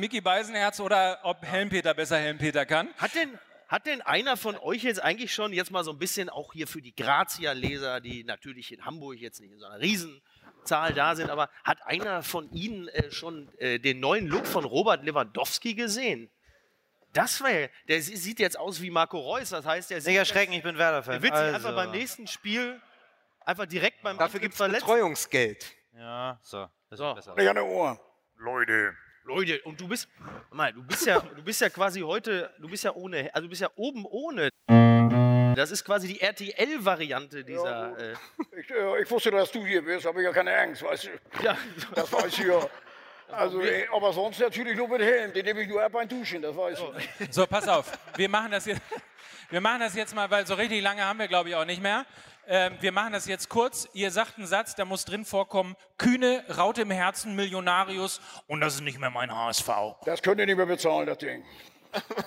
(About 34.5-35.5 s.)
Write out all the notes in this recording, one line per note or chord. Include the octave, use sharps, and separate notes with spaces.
A#2
B2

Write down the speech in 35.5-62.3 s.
Das ist quasi die RTL-Variante dieser. Äh, Ich, äh, ich wusste, dass du hier bist, habe ich ja keine Angst, weißt du. ja, Das weiß ich ja. Also, äh, aber sonst natürlich nur mit Helm. Den nehme ich nur ab beim Duschen, das weiß ich. So, pass auf. Wir machen das jetzt. Wir machen das jetzt mal, weil so richtig lange haben wir, glaube ich, auch nicht mehr. Ähm, wir machen das jetzt kurz. Ihr sagt einen Satz, da muss drin vorkommen: Kühne, Raute im Herzen, Millionarius. Und das ist nicht mehr mein HSV. Das könnt ihr nicht mehr bezahlen, das Ding.